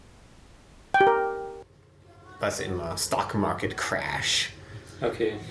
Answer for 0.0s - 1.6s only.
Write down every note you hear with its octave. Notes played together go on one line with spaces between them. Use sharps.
G5
G4
A#4